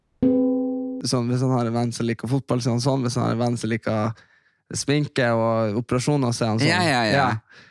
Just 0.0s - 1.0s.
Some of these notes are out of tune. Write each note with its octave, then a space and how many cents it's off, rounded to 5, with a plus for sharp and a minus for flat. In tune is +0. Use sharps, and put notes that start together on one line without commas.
C4 -5 G#4 +0 B4 +15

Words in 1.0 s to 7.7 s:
Sånn, hvis han har en venn som liker fotball, så er han sånn. Hvis han har en venn som liker sminke og operasjoner, så er han sånn. Ja, ja, ja.